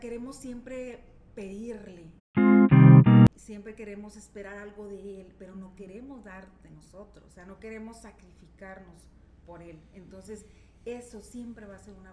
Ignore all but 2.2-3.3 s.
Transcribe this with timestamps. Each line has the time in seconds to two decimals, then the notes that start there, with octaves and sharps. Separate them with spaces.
2.37 G#3 C4 F4
2.71 C3 D#3 G3 C4
3.06 B2 G3 A#3 D#4